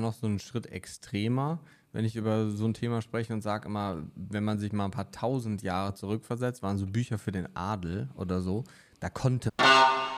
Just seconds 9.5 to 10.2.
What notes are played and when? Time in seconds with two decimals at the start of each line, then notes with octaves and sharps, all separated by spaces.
9.59 B2
9.63 C3